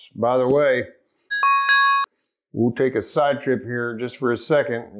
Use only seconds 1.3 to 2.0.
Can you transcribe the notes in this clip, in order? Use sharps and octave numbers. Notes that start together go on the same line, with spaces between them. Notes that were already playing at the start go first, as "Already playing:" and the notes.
Already playing: G#6
C#6
G#6